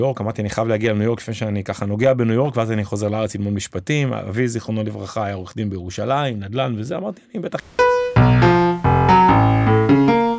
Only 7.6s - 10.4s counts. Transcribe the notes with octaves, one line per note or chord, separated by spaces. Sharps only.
B4
B1
F3
F1
F#3
A1
A2
C#3
A#3